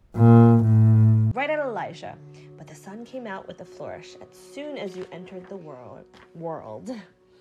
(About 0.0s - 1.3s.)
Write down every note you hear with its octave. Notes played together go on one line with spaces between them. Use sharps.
A#2
A2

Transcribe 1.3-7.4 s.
right at Elijah. But the sun came out with a flourish as soon as you entered the world. world.